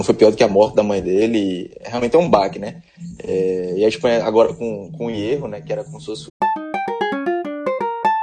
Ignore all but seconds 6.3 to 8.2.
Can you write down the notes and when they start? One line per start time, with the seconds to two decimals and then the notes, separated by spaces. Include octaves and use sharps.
6.42 A5
6.56 D#4
6.74 G5
6.88 A#4
7.01 G#4
7.12 C#4
7.26 F4
7.45 D4
7.66 C5
7.81 A#4
8.05 A5